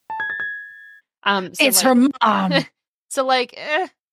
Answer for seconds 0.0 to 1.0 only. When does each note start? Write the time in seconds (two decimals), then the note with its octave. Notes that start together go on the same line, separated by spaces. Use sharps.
0.10 A5
0.20 G#6
0.30 A6
0.40 G#6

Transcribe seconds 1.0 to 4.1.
Um, so, it's like- her mom. So like, eh,